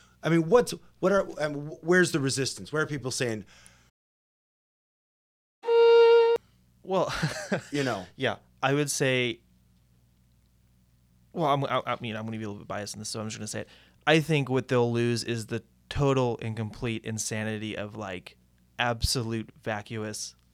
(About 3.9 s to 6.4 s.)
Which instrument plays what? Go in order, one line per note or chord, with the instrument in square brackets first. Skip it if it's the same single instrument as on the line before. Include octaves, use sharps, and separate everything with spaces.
[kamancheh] A#4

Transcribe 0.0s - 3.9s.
i mean what's what are where's the resistance where are people saying